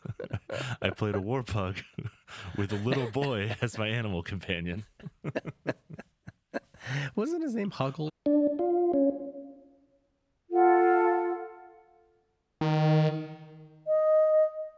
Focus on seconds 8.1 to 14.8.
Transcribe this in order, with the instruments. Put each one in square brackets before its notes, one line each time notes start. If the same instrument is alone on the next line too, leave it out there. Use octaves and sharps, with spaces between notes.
[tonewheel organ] D4
F4
C#4
[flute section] F4 A4 F#5
[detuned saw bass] D#3
[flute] D#5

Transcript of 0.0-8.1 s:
I played a war pug with a little boy as my animal companion. Wasn't his name Huggles?